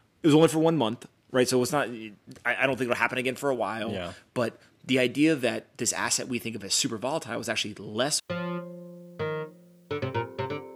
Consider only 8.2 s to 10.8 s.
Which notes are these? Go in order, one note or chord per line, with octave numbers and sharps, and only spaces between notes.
F3
D#3
D3
C3
A#2
C3
D3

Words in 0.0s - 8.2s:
it was only for one month, right? So it's not. I, I don't think it'll happen again for a while. Yeah. But the idea that this asset we think of as super volatile was actually less